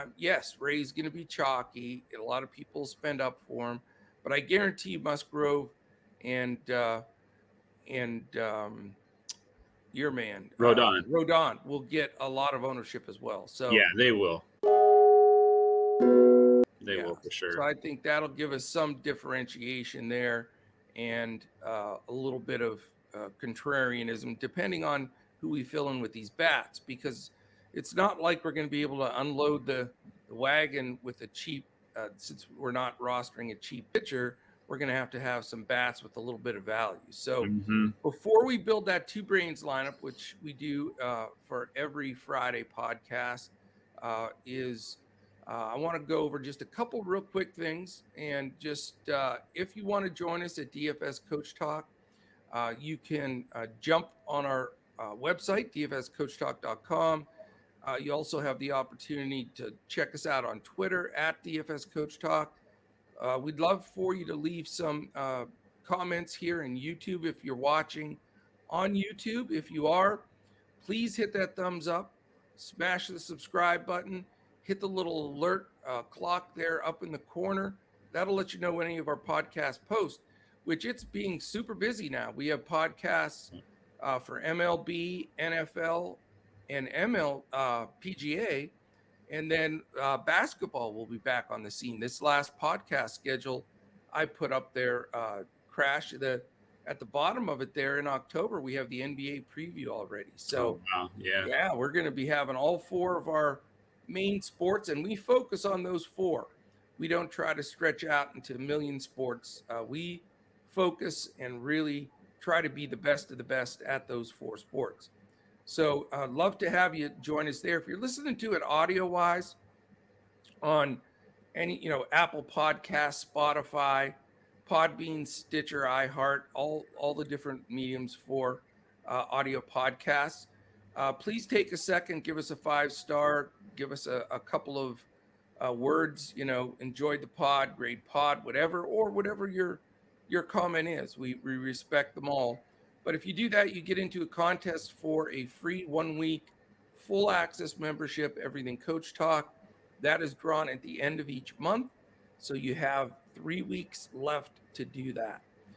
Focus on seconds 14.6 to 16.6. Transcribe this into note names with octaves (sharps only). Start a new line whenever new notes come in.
G#4 D#5 F#5
B3 F#4 B4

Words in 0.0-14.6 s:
um, yes, Ray's going to be chalky. A lot of people spend up for him but I guarantee Musgrove and uh, and um, your man Rodon uh, Rodon will get a lot of ownership as well. So yeah, they will.